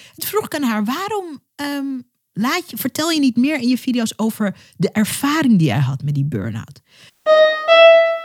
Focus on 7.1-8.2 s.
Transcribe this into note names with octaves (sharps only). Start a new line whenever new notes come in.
D#5
E5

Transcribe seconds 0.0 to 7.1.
Toen vroeg ik aan haar, waarom um, laat je, vertel je niet meer in je video's over de ervaring die jij had met die burn-out?